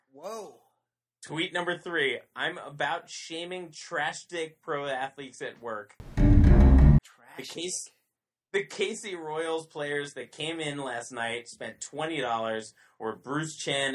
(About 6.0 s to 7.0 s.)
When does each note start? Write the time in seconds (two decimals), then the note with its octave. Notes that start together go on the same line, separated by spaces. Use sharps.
6.17 G2 D#4
6.30 E2 B3
6.44 C2 F4
6.60 C4
6.78 D2 E4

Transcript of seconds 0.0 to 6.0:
Whoa. Tweet number three. I'm about shaming trash dick pro athletes at work.